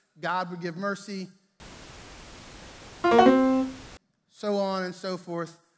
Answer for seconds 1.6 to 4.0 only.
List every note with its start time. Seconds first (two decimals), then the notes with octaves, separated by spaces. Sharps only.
3.04 F4
3.11 A#3
3.19 F#4
3.26 C4